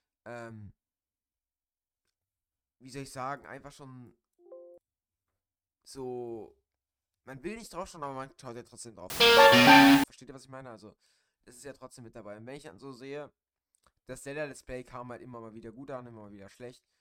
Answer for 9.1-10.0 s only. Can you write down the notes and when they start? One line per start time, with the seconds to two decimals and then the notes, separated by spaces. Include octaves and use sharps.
9.20 A#3
9.37 C#5 A5
9.52 B2
9.67 C#3 G5 A5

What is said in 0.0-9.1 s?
ähm, wie soll ich sagen, einfach schon so, man will nicht drauf schauen, aber man schaut ja trotzdem drauf.